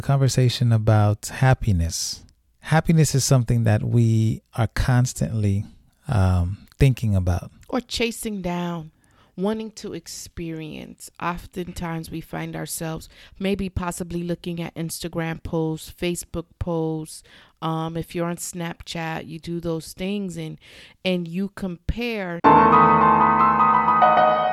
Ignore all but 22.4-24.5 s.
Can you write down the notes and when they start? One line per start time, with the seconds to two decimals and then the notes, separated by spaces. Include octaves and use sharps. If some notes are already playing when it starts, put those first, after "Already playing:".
22.44 E2 D#3 A3 A5 C6
22.72 B5 D#6
23.01 A5 C6
23.20 B5 D#6
23.39 C6 E6
23.59 B5 D#6
23.73 B5 D#6
23.88 B5 D#6
24.02 D#5 F#5
24.17 D#5 F#5